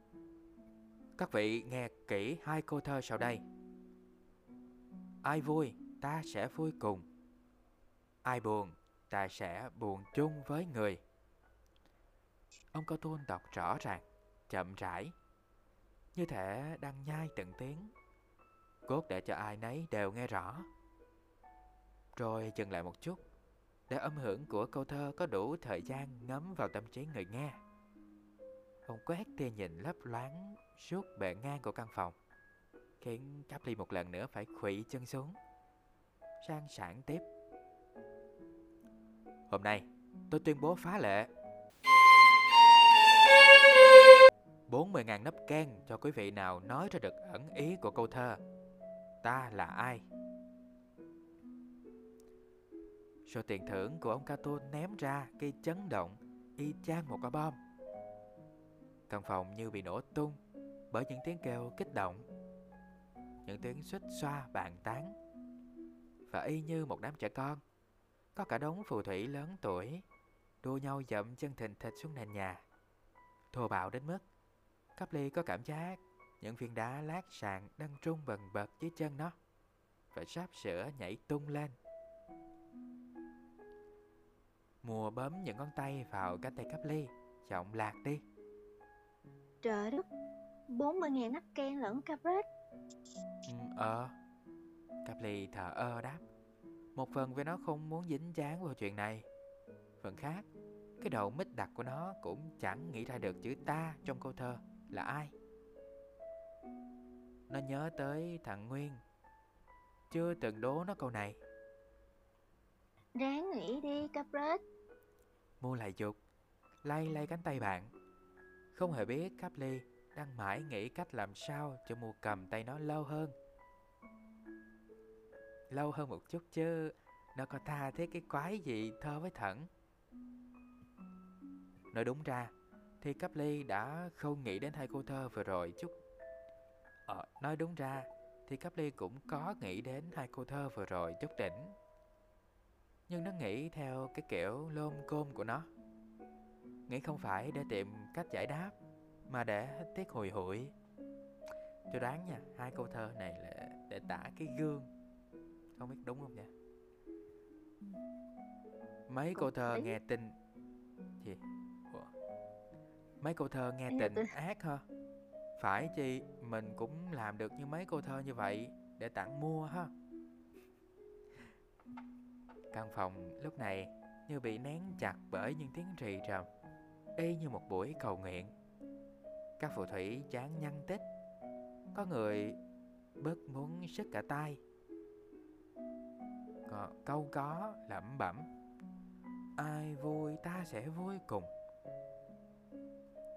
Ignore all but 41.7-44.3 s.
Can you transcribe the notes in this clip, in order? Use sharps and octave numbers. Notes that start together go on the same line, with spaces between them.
C6
A#5
A5
C#5
C5